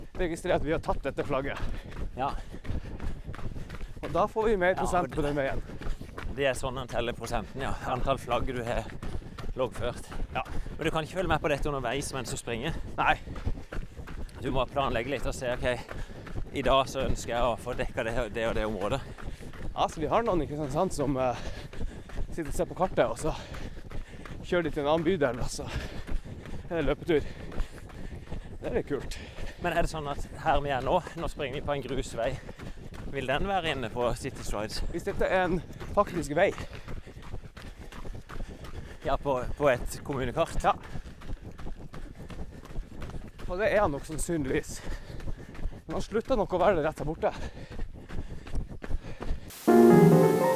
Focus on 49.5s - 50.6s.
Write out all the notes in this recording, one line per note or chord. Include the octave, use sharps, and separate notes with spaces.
A#3 D#4 F4 F#4 G#4
D#3 E3 F#3 G4 G#4
D4 F#4 G4 A4 C5
A4
C5 A#5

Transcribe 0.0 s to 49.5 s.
registrere at vi har tatt dette flagget. ja. Og da får vi mer Ja, prosent men- på den veien. Det er sånn en teller prosenten, ja. Antall flagg du har loggført. Ja. Men du kan ikke følge med på dette underveis mens du springer. Nei. Du må planlegge litt og se OK, i dag så ønsker jeg å få dekka det, det og det området. Altså, vi har noen i Kristiansand som uh, sitter og ser på kartet, og så kjører de til en annen bydel, altså. så er løpetur. Det er litt kult. Men er det sånn at her vi er nå, nå springer vi på en grusvei, vil den være inne på City Strides? Hvis dette er en faktisk vei, Ja, på, på et kommunekart? Ja. og det er han nok sannsynligvis Men han slutta nok å være det rett her borte.